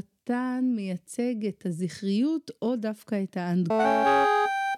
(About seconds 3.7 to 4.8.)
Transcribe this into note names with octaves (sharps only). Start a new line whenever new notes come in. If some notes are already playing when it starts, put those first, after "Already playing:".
Already playing: A3
F#5
C#4 G5
G#4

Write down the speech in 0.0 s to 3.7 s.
השטן מייצג את הזכריות או דווקא את